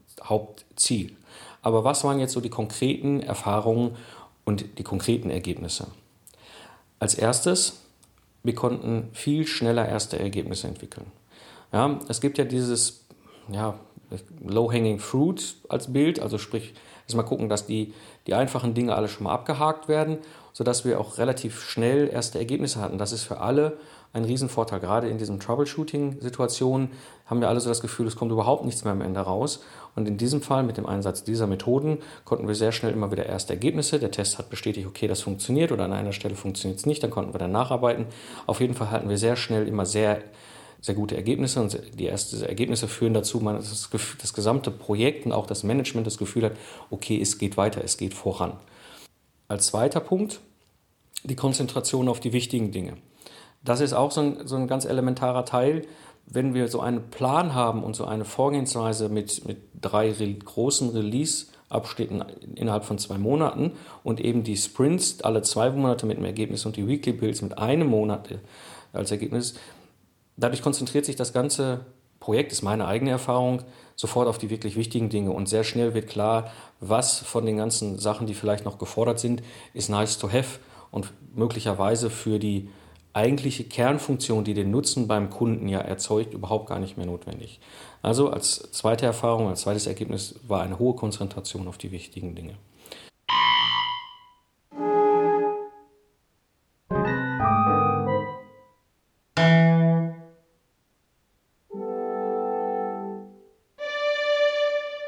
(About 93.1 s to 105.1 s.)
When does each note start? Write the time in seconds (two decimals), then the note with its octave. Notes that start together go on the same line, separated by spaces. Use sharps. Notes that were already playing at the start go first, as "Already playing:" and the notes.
93.30 B5 C6
94.75 D4 G#4
96.91 C#3 F#3 G#3 G#4 C5
97.05 C3 B4 A5 A#6
97.40 G#2 A3 G5 D6 D#6
97.66 D3 D#3 B3
98.07 C5 B5
99.37 E3
101.72 G3 B3 E4 G4 A4
103.83 D5